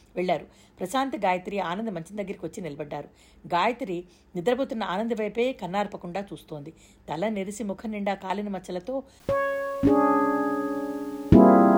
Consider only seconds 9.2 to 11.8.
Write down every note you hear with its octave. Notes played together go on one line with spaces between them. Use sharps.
C#5
C#4 D4 G#4
G3 A#3 C4 E4 F4 G#4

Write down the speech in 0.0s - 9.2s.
వెళ్ళారు ప్రశాంత్ గాయత్రి ఆనంద్ మంచం దగ్గరికి వచ్చి నిలబడ్డారు. గాయత్రి నిద్రపోతున్న ఆనంద్ వైపే కన్నార్పకుండా చూస్తోంది. తల నెరిసి ముఖం నిండా కాలిన మచ్చలతో